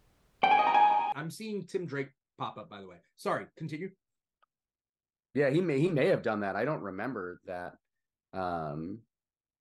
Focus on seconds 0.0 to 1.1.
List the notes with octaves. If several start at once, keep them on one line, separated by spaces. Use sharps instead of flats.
G5
G#5
D#5
A#5
G#5